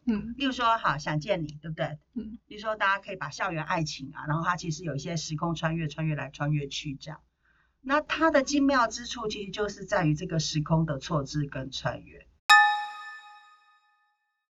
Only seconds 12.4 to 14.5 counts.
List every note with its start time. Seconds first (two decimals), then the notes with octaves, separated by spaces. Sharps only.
12.50 G#5 D#6 A6